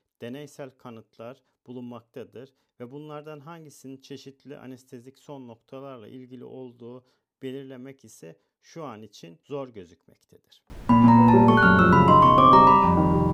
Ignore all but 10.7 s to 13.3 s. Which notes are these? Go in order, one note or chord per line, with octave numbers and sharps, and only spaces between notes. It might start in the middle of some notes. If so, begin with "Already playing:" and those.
A#2 B5
A#2 A#5
B3
A5
G3
A3 C#6
F#6
F#2 F6
F3 E6
C#3 B5
D#4 C6
B2 C#6
C4 D6
G3 A#5
G3 B5
F2
D#3
C3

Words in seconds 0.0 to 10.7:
deneysel kanıtlar bulunmaktadır ve bunlardan hangisinin çeşitli anestezik son noktalarla ilgili olduğu belirlemek ise şu an için zor gözükmektedir.